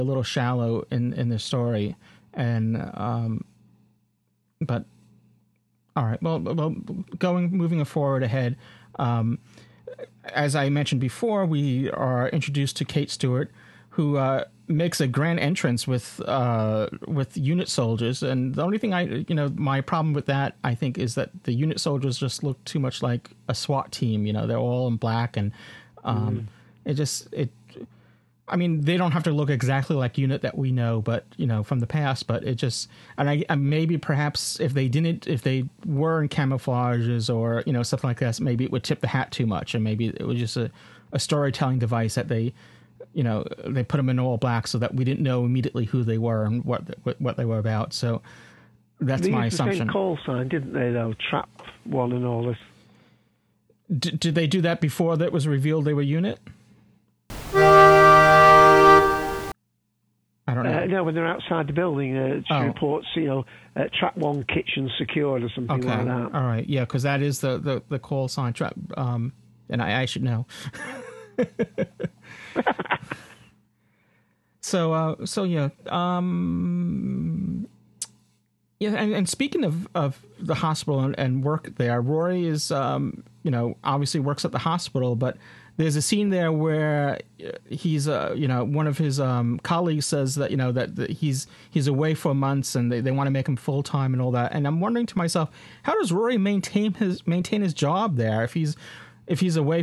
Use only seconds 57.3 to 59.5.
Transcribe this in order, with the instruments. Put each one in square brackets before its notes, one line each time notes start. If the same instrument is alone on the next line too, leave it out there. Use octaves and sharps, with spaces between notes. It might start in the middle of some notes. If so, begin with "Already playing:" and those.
[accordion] D#3 G4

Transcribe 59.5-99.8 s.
I don't know. Uh, no, when they're outside the building, uh, oh. reports, you know, uh, trap one kitchen secured or something okay. like that. All right, yeah, because that is the, the, the call sign trap, um, and I, I should know. so, uh, so yeah, um, yeah, and, and speaking of, of the hospital and, and work there, Rory is, um, you know, obviously works at the hospital, but there's a scene there where he's uh, you know one of his um, colleagues says that you know that, that he's he's away for months and they, they want to make him full time and all that. And I'm wondering to myself how does Rory maintain his maintain his job there if he's if he's away